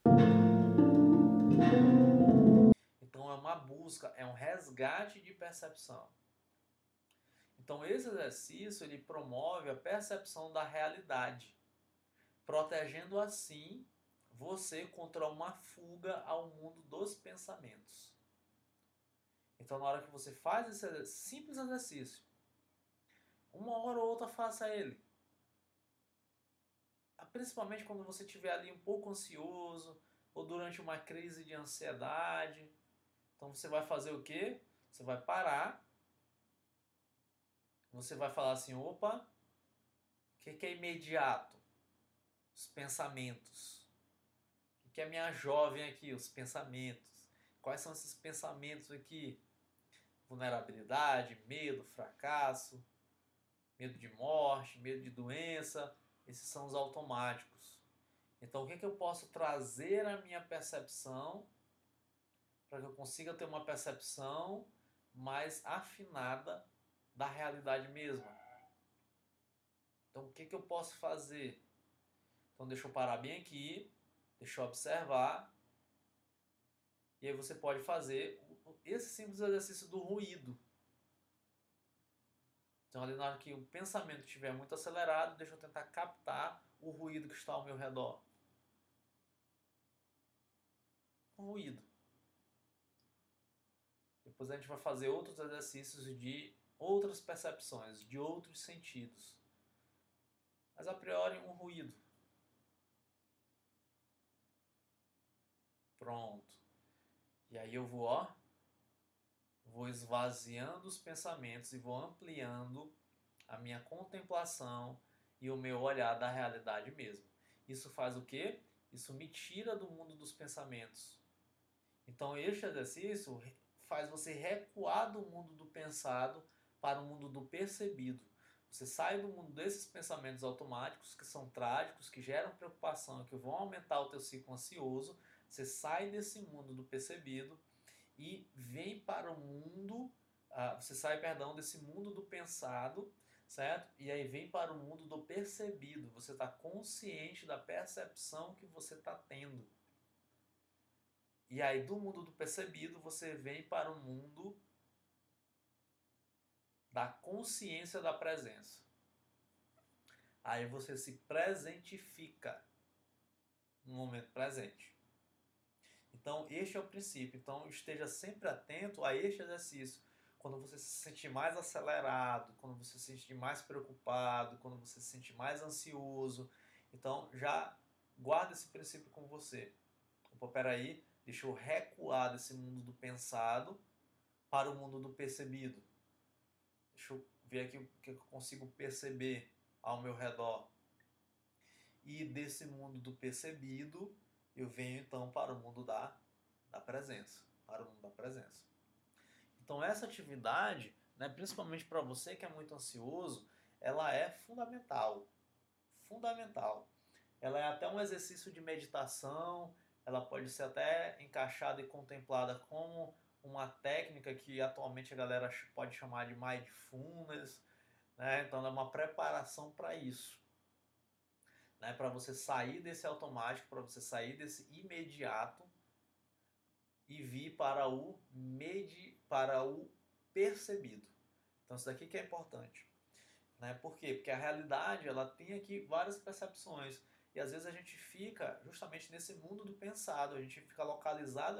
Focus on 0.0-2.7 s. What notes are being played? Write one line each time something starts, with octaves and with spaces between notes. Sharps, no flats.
A2 F3 A#3
D4
D4
C3 E3
A#3
B3
C4
A#3
A3
G#3
A3
B3